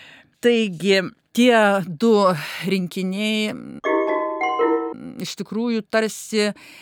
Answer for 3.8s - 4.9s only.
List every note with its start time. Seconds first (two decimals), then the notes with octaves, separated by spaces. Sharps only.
3.84 E4 F#4 G4 D#5 D6
4.07 F#4 D#5 A5
4.41 F#5 C6
4.59 E4 F4 A#4